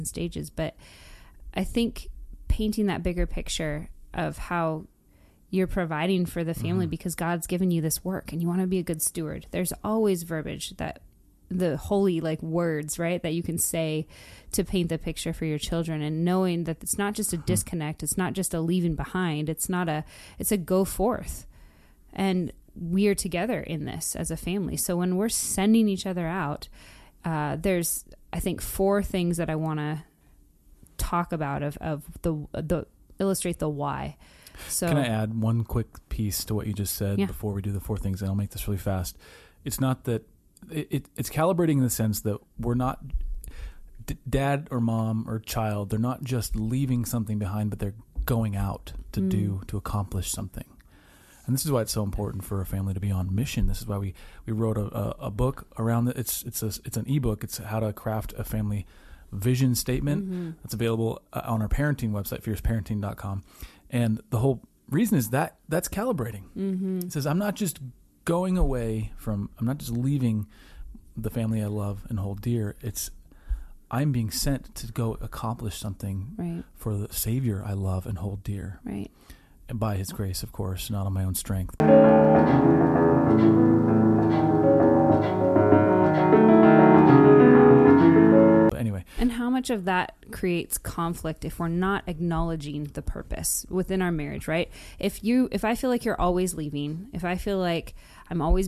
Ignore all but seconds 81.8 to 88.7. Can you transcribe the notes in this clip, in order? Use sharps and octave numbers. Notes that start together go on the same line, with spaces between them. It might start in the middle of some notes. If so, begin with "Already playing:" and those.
Already playing: D#2 D#3 A3
C#4
D#2
D#3
E2
C#3
E3
E2
E2
C#3
A2
E3
B3
A2
A2
E3
E2
D#3
G#3
C#4
E2
D#3
G#2
F#3
C#4
G#2
G#2
F#3
D#3
F#3
A3
E4
D#3
F#3
D#2
C#3
G#3
B3
D#2
C#3
F#2
E3
A3
C#4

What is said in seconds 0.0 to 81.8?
and stages, but I think painting that bigger picture of how you're providing for the family Mhm. because God's given you this work and you want to be a good steward. There's always verbiage that the holy like words, right, that you can say to paint the picture for your children and knowing that it's not just a disconnect, it's not just a leaving behind, it's not a it's a go forth. And we are together in this as a family. So when we're sending each other out, uh, there's I think four things that I want to talk about of of the the illustrate the why. So Can I add one quick piece to what you just said Yeah. before we do the four things? And I'll make this really fast. It's not that it, it it's calibrating in the sense that we're not d- dad or mom or child. They're not just leaving something behind, but they're going out to Mm. do to accomplish something. And this is why it's so important for a family to be on mission. This is why we, we wrote a, a, a book around it. It's it's a, it's an ebook. It's how to craft a family vision statement Mhm. that's available uh, on our parenting website, fierceparenting.com. And the whole reason is that that's calibrating. Mhm. It says, I'm not just going away from, I'm not just leaving the family I love and hold dear. It's, I'm being sent to go accomplish something right, for the Savior I love and hold dear. right. And by His grace, of course, not on my own strength.